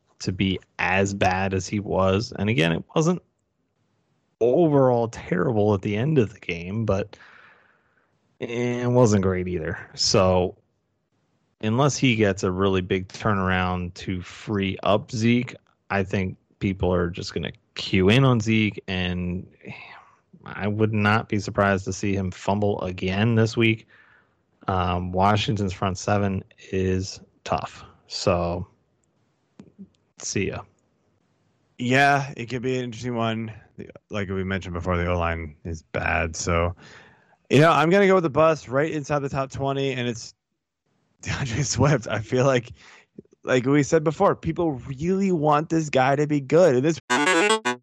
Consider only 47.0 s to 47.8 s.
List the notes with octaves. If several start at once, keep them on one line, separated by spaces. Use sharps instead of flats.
B2
D3
F#3
E3
G#3
A3
B2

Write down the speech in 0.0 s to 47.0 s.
to be as bad as he was, and again, it wasn't overall terrible at the end of the game, but it wasn't great either. So unless he gets a really big turnaround to free up Zeke, I think people are just going to cue in on Zeke, and I would not be surprised to see him fumble again this week. Um, Washington's front seven is tough, so see ya. yeah, it could be an interesting one. Like we mentioned before, the O line is bad. So, you know, I'm gonna go with the bus right inside the top 20, and it's D'Andre Swift. I feel like, like we said before, people really want this guy to be good, and this is